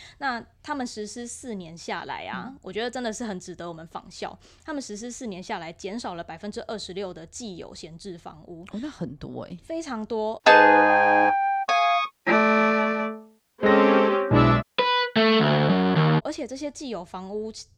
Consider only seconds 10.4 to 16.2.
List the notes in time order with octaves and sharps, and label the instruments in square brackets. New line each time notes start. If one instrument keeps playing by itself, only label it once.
[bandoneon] G#2 G#5 [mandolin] D#4 G#4 A5 [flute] B4
[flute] G5
[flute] F5 [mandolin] G#5 [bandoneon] C#6 D#6
[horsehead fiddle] A3 D5
[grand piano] G#3 A#6 [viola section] C4 C#4 G4 [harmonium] A4 C5
[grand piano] B1 [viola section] G#3 D4 E5 [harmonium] E4
[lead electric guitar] B4
A3
D2
F#2
D#2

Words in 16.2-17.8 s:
而且这些既有房屋